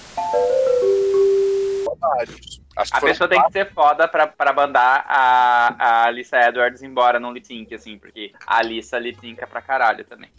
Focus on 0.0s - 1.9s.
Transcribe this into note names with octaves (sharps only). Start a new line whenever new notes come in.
F5 A5
B4 D5
C5
B4
G4
G4